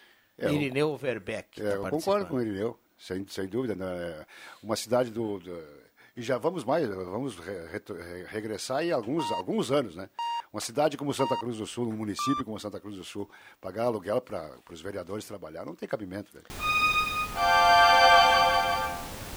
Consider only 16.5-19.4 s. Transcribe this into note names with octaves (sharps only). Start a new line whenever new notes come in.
D#6
C5 F5 G5 A5 D6 G6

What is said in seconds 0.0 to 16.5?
É, Irineu Verbeck. É, tá eu concordo com o Irineu, sem, sem dúvida. Né? Uma cidade do, do, E já vamos mais, vamos re, re, regressar em alguns, alguns anos, né? Uma cidade como Santa Cruz do Sul, um município como Santa Cruz do Sul, pagar aluguel para os vereadores trabalhar, não tem cabimento.